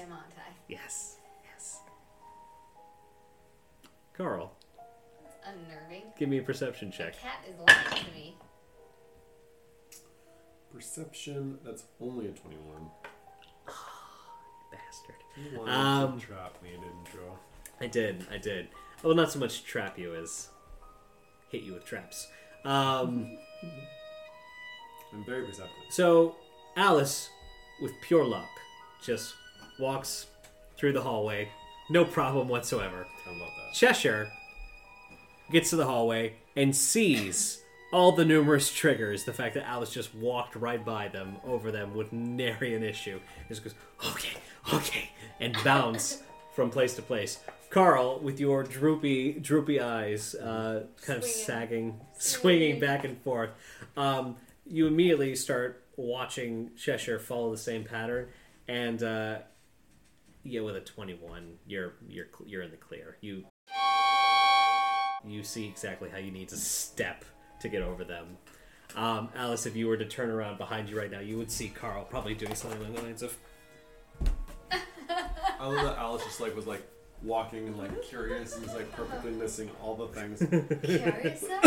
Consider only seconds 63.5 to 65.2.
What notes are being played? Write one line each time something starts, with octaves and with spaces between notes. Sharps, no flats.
G5 C#6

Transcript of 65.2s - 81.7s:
you see exactly how you need to step to get over them. Um, Alice, if you were to turn around behind you right now, you would see Carl probably doing something along the lines of I love that Alice just like was like walking and like curious and was like perfectly missing all the things. Curious?